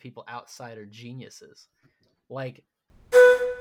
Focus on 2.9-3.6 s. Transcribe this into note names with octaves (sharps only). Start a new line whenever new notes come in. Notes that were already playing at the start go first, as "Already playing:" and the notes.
B4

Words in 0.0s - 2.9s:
people outside are geniuses. Like